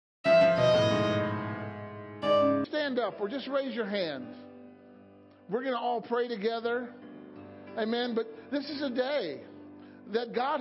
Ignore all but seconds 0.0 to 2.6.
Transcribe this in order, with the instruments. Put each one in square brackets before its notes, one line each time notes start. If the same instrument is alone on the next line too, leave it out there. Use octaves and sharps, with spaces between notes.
[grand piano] F3 [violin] E5
[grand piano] F3
[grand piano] B2 [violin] D#5
[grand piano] A2
G#2
[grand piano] G#2 [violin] D5
[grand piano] C#3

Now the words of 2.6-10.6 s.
stand up or just raise your hand. We're going to all pray together. Amen. But this is a day that God